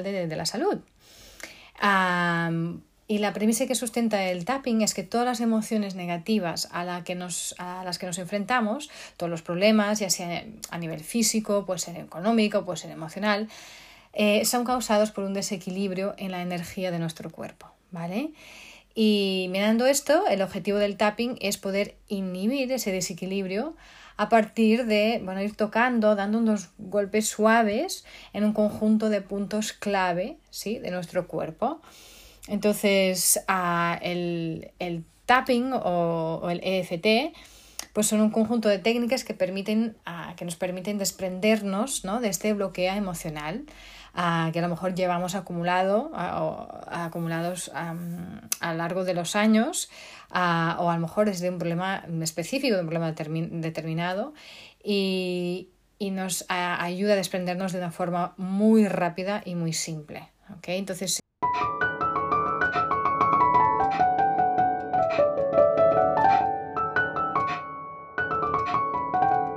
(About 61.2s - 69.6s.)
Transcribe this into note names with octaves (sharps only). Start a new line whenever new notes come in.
B5
D6
F#6
E6
C#6
D6
E6
F#6
E6
C#6
C#6
C#6
C#6
B5
B5
A5
G5
F#5
G5
F#5
F#5
F#5
E5
D5
C#5
E5
D5
E5
E5
F#5
A5
G5
F#5
G5
E6
F#6
E6
C#6
F#6
E6
D6
C#6
C#6
B5
F#5
G5
F#5